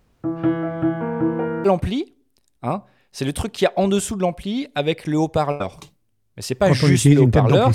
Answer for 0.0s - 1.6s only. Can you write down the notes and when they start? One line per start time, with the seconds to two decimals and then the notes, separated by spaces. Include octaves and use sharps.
0.24 E3
0.43 E3
0.62 E4
0.82 E3
1.01 A#3
1.20 E3
1.39 A#4